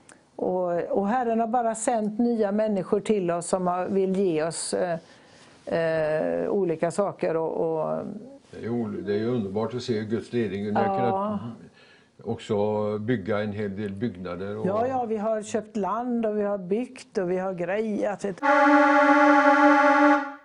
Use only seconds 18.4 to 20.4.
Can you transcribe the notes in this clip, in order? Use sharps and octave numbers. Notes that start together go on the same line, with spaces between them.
C#4 D4